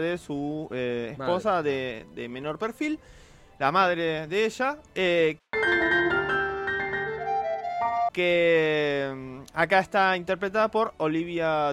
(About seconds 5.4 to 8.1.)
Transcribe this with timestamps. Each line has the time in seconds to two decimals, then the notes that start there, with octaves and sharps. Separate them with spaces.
5.53 A4 A6 C7
5.63 G6 A#6
5.66 F4
5.72 A6 C7
5.78 E4 G6 A#6
5.91 F4 G6 A#6
6.04 F4
6.10 G4 F6 A6
6.29 E6 G6
6.67 G6 A#6
6.80 A6 C7
6.93 G6 A#6
7.06 A4
7.19 F5
7.25 G5
7.43 E5
7.57 G5
7.62 F5
7.81 A#5 D6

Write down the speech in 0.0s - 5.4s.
de su eh, esposa de, de menor perfil, la madre de ella, eh,